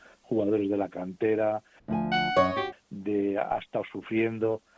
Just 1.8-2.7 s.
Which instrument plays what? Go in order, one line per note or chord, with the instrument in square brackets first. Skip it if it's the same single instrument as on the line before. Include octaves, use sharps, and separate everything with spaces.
[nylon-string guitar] D2 F3 G#5
[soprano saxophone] F#5
[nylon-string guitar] F#2 [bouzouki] C#5 D#5
[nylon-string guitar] F#4 [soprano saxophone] G4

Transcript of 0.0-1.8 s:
jugadores de la cantera,